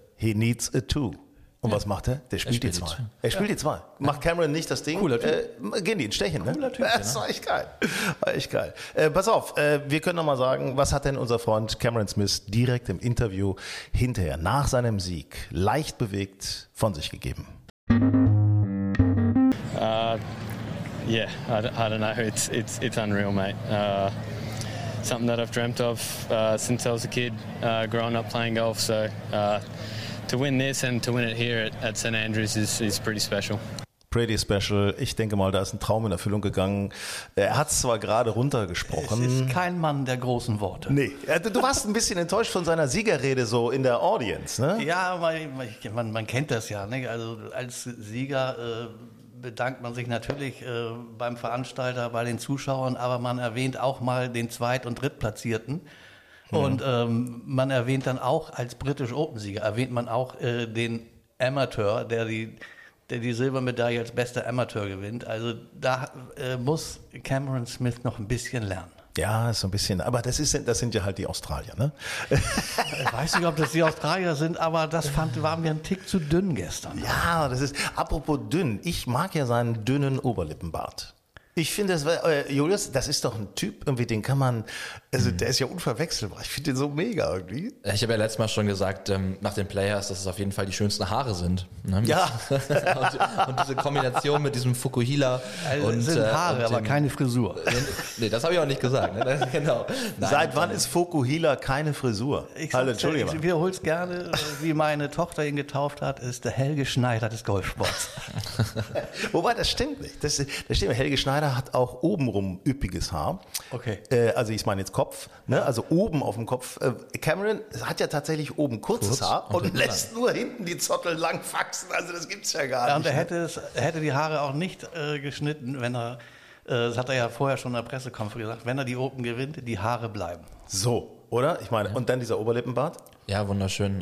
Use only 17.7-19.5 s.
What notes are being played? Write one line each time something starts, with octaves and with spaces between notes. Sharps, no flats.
G#2 A#3
C4
C4
G#2
G2
G2 C4
A#3
C4